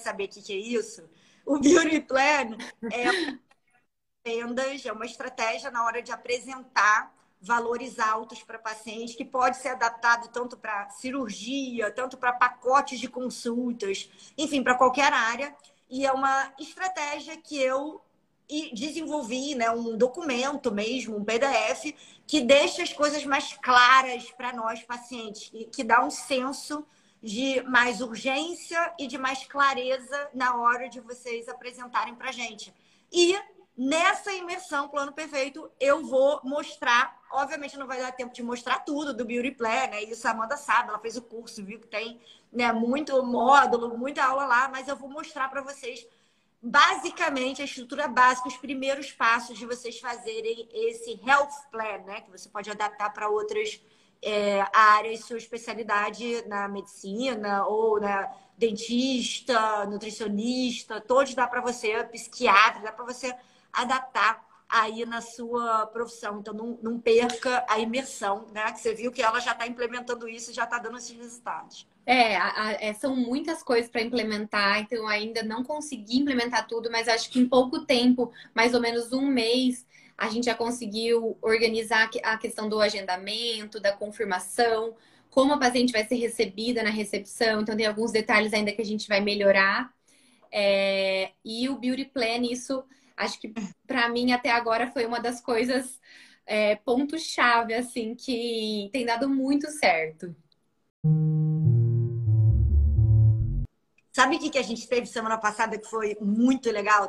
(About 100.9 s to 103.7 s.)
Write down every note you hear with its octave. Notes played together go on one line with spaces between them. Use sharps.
D#3
A#2
A2
C#2
D2
A2
F#1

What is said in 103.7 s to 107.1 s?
Sabe o que, que a gente teve semana passada que foi muito legal?